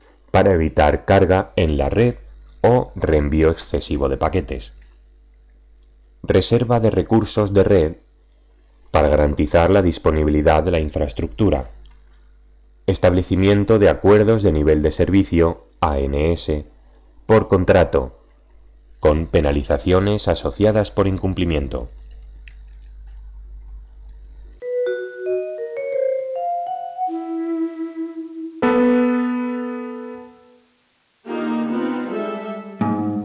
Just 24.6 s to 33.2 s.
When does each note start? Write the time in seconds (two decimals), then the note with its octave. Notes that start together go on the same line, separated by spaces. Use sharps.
24.62 B4
24.86 F#4
25.26 D#5
25.58 A#4
25.77 C#5
25.92 C5
26.19 C5
26.36 F5
26.67 F#5
27.08 E4
28.62 B3 A4 B4
31.25 D3 A#3 D#4 F4 G4
31.69 B3 C4 D#4 F4
32.09 G3 G#3 A4 E5
32.81 G#2